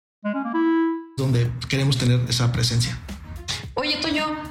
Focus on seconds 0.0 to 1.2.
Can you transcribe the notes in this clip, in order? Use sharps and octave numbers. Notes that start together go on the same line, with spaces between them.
G#3
C#4
A#3
E4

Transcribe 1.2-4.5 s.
donde queremos tener esa presencia. Oye, Toño,